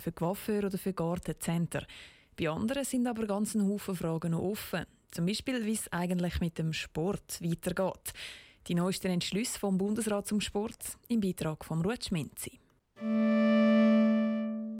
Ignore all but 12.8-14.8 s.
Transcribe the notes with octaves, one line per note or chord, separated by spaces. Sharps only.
A3 D5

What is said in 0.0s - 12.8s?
für Coiffeur oder für Gartencenter. Bei anderen sind aber ganz ein Haufen Fragen noch offen. Zum Beispiel, wie es eigentlich mit dem Sport weitergeht. Die neuesten Entschlüsse vom Bundesrat zum Sport im Beitrag von Ruth Schminzi.